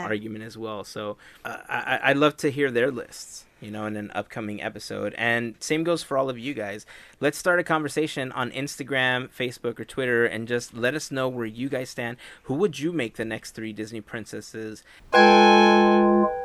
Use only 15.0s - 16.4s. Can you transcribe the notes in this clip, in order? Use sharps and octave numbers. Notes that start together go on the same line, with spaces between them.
G#3 F4 A4 B4 G5 G#5 G#6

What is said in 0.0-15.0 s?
argument as well. So uh, I- I'd love to hear their lists, you know, in an upcoming episode. And same goes for all of you guys. Let's start a conversation on Instagram, Facebook, or Twitter, and just let us know where you guys stand. Who would you make the next three Disney princesses?